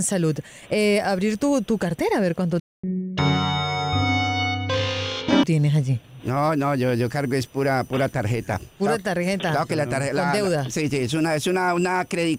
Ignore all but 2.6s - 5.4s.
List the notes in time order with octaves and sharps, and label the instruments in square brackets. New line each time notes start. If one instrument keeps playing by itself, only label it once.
[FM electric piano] F#3
[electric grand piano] F#2 [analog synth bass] D3 [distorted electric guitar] F#5
[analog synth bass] G2 [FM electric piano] C4 D#6
[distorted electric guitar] A4 B4 [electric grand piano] C5
[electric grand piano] G3 C#4 D#4 [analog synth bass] B3 [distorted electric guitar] E4